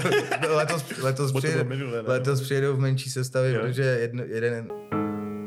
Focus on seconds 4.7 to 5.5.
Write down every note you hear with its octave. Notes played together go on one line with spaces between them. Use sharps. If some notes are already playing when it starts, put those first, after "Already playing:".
Already playing: G#3 G#4
G#2 A4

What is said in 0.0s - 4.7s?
letos, letos, přijede, bylo minule, ne? letos přijedou v menší sestavě, Jo. protože jedno, jeden